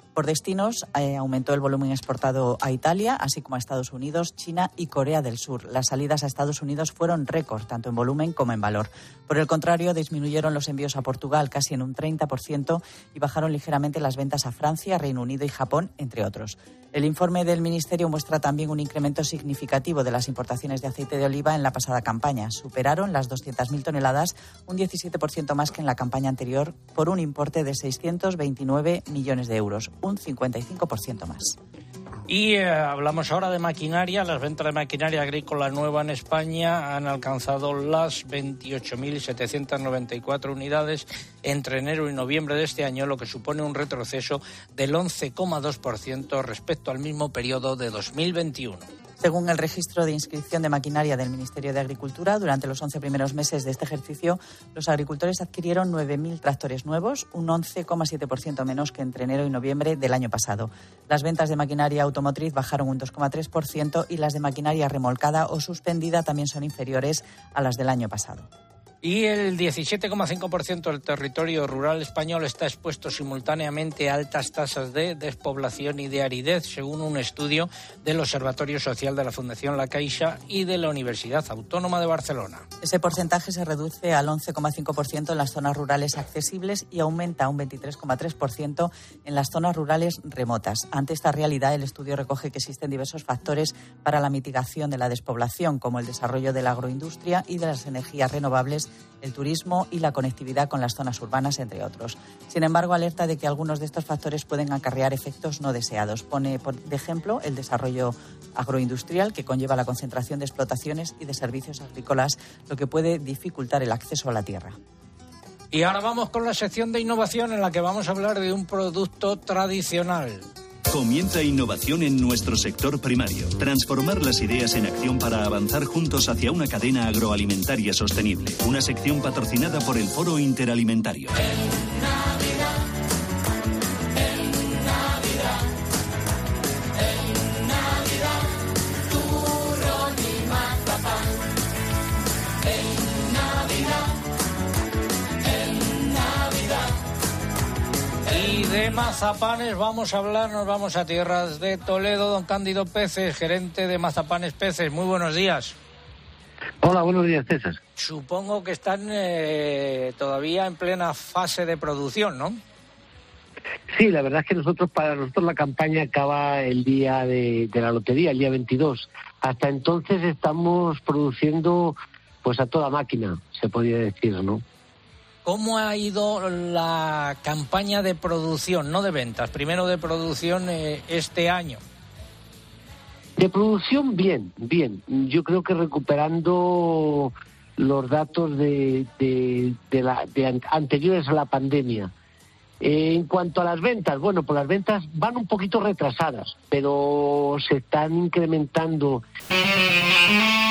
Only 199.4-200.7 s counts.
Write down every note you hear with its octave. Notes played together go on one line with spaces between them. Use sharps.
F#3
G3
F#3
F3
F3
F#3
F3
G#3
A3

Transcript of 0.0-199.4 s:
Por destinos, eh, aumentó el volumen exportado a Italia, así como a Estados Unidos, China y Corea del Sur. Las salidas a Estados Unidos fueron récord, tanto en volumen como en valor. Por el contrario, disminuyeron los envíos a Portugal casi en un 30% y bajaron ligeramente las ventas a Francia, Reino Unido y Japón, entre otros. El informe del Ministerio muestra también un incremento significativo de las importaciones de aceite de oliva en la pasada campaña. Superaron las 200.000 toneladas, un 17% más que en la campaña anterior, por un importe de 629 millones de euros, un 55% más. Y eh, hablamos ahora de maquinaria. Las ventas de maquinaria agrícola nueva en España han alcanzado las 28.794 unidades entre enero y noviembre de este año, lo que supone un retroceso del 11,2% respecto al mismo periodo de 2021. Según el registro de inscripción de maquinaria del Ministerio de Agricultura, durante los 11 primeros meses de este ejercicio, los agricultores adquirieron 9.000 tractores nuevos, un 11,7% menos que entre enero y noviembre del año pasado. Las ventas de maquinaria automotriz bajaron un 2,3% y las de maquinaria remolcada o suspendida también son inferiores a las del año pasado. Y el 17,5% del territorio rural español está expuesto simultáneamente a altas tasas de despoblación y de aridez, según un estudio del Observatorio Social de la Fundación La Caixa y de la Universidad Autónoma de Barcelona. Ese porcentaje se reduce al 11,5% en las zonas rurales accesibles y aumenta a un 23,3% en las zonas rurales remotas. Ante esta realidad, el estudio recoge que existen diversos factores para la mitigación de la despoblación, como el desarrollo de la agroindustria y de las energías renovables el turismo y la conectividad con las zonas urbanas, entre otros. Sin embargo, alerta de que algunos de estos factores pueden acarrear efectos no deseados. Pone, por ejemplo, el desarrollo agroindustrial, que conlleva la concentración de explotaciones y de servicios agrícolas, lo que puede dificultar el acceso a la tierra. Y ahora vamos con la sección de innovación en la que vamos a hablar de un producto tradicional. Comienza innovación en nuestro sector primario. Transformar las ideas en acción para avanzar juntos hacia una cadena agroalimentaria sostenible. Una sección patrocinada por el Foro Interalimentario. Mazapanes vamos a hablar, nos vamos a tierras de Toledo, don Cándido Peces, gerente de Mazapanes Peces. Muy buenos días. Hola, buenos días, César. Supongo que están eh, todavía en plena fase de producción, ¿no? Sí, la verdad es que nosotros, para nosotros la campaña acaba el día de, de la lotería, el día 22. Hasta entonces estamos produciendo pues a toda máquina, se podría decir, ¿no? ¿Cómo ha ido la campaña de producción, no de ventas, primero de producción eh, este año? De producción, bien, bien. Yo creo que recuperando los datos de, de, la, de an- anteriores a la pandemia. En cuanto a las ventas, bueno, pues las ventas van un poquito retrasadas, pero se están incrementando